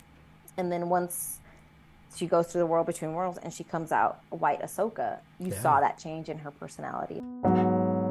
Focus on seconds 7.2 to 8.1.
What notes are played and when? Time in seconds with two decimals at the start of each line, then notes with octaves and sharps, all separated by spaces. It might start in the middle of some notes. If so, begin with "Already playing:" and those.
Already playing: B3
7.43 G#2 F#3 B3